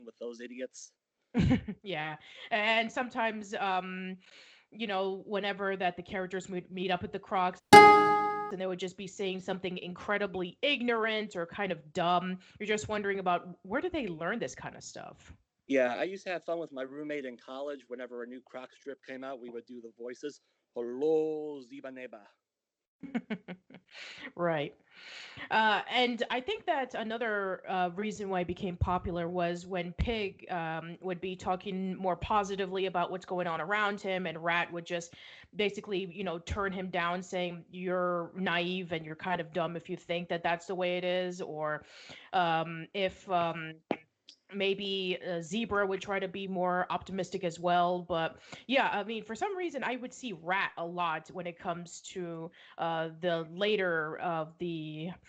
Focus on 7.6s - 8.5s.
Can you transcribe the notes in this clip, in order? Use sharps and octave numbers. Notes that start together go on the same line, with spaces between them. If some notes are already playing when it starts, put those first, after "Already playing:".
G#4 G#5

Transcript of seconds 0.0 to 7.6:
with those idiots. yeah. And sometimes um you know, whenever that the characters would meet up with the Crocs